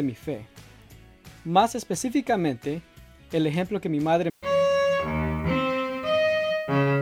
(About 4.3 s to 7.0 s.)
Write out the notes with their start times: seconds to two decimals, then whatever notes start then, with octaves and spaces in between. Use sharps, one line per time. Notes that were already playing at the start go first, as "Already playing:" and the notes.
4.45 C#5
5.03 D#2
5.47 C4
6.05 D#5
6.68 C#3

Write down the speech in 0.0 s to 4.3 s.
mi fe. Más específicamente, el ejemplo que mi madre